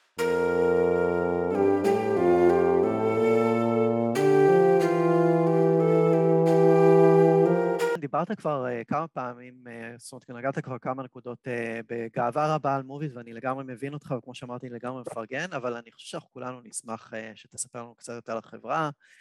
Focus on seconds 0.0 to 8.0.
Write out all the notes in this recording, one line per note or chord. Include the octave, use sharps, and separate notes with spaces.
F2 A#4
G2 G4 A4
A2 G4
F2 F4
G4
A2 A4
A#2
D3 G4
F3
E3 F4
G4
A4
G4
G4
F3 A#4
A#4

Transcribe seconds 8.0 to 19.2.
דיברת כבר uh, כמה פעמים, uh, זאת אומרת, נגעת כבר כמה נקודות uh, בגאווה רבה על מוביס, ואני לגמרי מבין אותך, וכמו שאמרתי, אני לגמרי מפרגן, אבל אני חושב שאנחנו כולנו נשמח uh, שתספר לנו קצת יותר על החברה,